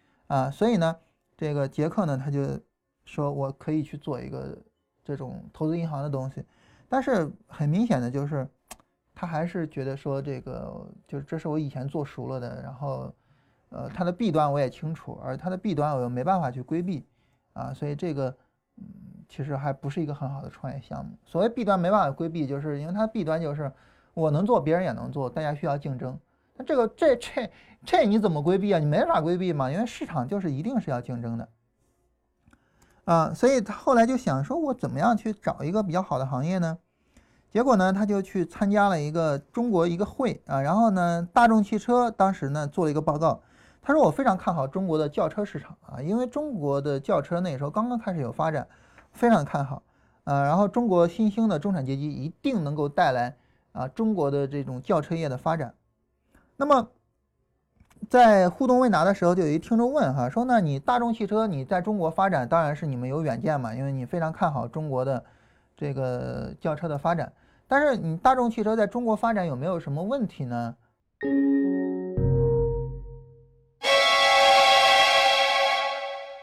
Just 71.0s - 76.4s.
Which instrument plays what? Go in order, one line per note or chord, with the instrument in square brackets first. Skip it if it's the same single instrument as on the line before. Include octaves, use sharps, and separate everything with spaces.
[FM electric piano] C#4 G#4 A#6
[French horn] F#3
[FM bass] F#1 [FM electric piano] C3 [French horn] A#4
[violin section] C#5 E5 F5 G5 G#5 C#6